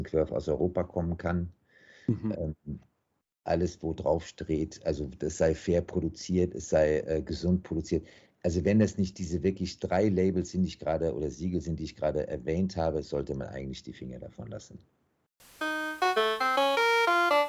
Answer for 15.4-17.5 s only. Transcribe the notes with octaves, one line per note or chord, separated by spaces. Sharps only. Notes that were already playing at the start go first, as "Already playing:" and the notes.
D#4
F#4
A3
C4
C#4
A#4
F4
D4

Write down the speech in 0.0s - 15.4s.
Quer aus Europa kommen kann. Mhm. Ähm, alles, wo drauf steht, also das sei fair produziert, es sei äh, gesund produziert. Also wenn das nicht diese wirklich drei Labels sind, die ich gerade oder Siegel sind, die ich gerade erwähnt habe, sollte man eigentlich die Finger davon lassen.